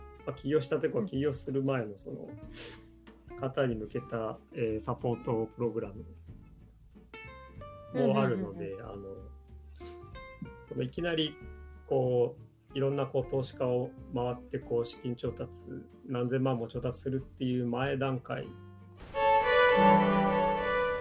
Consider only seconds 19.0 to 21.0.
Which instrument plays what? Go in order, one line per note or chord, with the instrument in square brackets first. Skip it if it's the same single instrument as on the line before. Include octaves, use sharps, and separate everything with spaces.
[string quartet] A4 C#5
B4 D5
E3 G3 D4 A4 C#5
G4 B4
A4 C#5
B4 D5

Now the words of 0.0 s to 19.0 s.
まあ、起業したてこは起業する前のその方に向けた、えーサポートプログラムもあるのうんで、あの、そのいきなりこう、いろんなこう投資家を回ってこう資金調達何千万も調達するっていう前段階